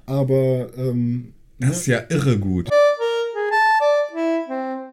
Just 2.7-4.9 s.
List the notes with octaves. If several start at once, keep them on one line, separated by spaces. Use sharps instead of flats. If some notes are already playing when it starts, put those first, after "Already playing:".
D5
A#4
G#4
A5
D5
E4
C4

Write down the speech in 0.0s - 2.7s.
aber ähm, Das ist ja irre gut.